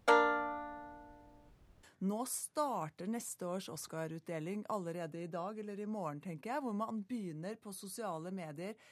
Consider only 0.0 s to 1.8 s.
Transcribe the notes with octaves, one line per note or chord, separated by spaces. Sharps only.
A#3 D4 F5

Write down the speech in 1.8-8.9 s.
Nå starter neste års Oscar-utdeling allerede i dag eller i morgen, tenker jeg, hvor man begynner på sosiale medier,